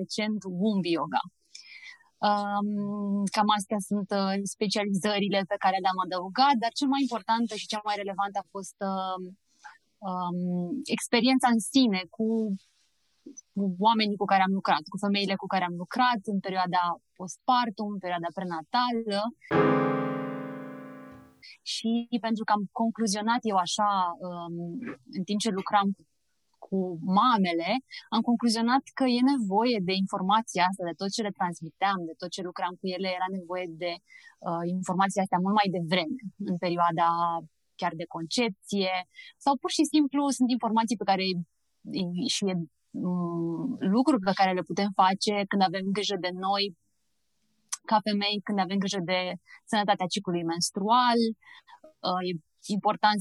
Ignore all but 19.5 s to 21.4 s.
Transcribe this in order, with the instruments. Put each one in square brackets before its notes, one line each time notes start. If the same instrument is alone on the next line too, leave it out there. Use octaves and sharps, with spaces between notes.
[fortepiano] D3 E3 G#3 C4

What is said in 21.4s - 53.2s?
și pentru că am concluzionat eu așa um, în timp ce lucram cu cu mamele, am concluzionat că e nevoie de informația asta, de tot ce le transmiteam, de tot ce lucram cu ele, era nevoie de uh, informația asta mult mai devreme, în perioada chiar de concepție, sau pur și simplu sunt informații pe care și um, lucruri pe care le putem face când avem grijă de noi ca femei, când avem grijă de sănătatea ciclului menstrual, uh, e important